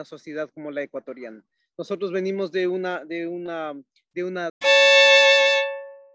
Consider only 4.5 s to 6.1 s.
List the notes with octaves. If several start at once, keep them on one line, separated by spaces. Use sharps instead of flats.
C#5 A5